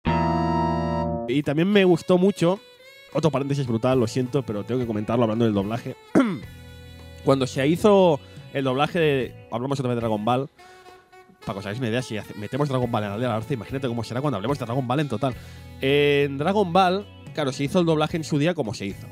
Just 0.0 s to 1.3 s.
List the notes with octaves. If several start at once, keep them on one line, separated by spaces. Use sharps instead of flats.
E2 A#2 E4 A#5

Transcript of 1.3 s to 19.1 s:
Y también me gustó mucho, otro paréntesis brutal, lo siento, pero tengo que comentarlo hablando del doblaje. Cuando se hizo el doblaje de. Hablamos otra vez de Dragon Ball. Para que os hagáis una idea, si metemos Dragon Ball en la de la Arce, imagínate cómo será cuando hablemos de Dragon Ball en total. En Dragon Ball, claro, se hizo el doblaje en su día como se hizo.